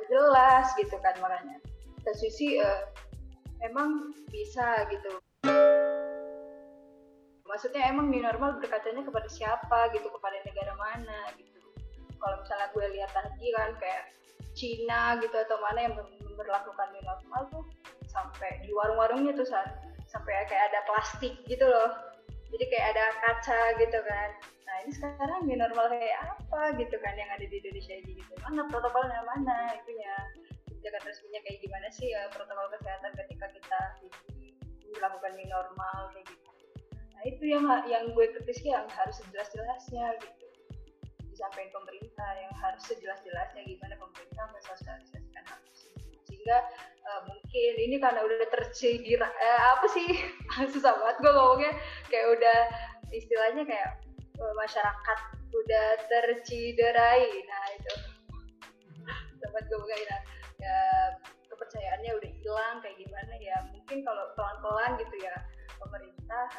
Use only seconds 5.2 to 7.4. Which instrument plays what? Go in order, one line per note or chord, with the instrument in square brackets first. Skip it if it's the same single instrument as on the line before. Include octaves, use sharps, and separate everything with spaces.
[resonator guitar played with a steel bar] C#4 A4 C5 D5